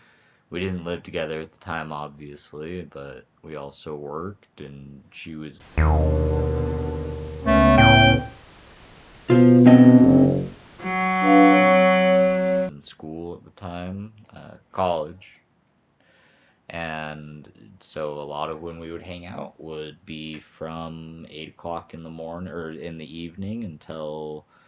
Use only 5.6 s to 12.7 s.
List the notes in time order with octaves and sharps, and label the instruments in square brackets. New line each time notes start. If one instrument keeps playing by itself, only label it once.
[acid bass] D#2 [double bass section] B2 D3
[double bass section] C#2 B3 C#4 [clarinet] A3
[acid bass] A2 [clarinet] G5
[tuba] B2 [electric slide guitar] F4 C5
[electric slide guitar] D3 C4 D#5
[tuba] F#1
[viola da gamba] F#3
[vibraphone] D4 B4 F5
C4 C#5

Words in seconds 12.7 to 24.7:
in school at the time, uh, college. And so a lot of when we would hang out would be from 8 o'clock in the morning or in the evening until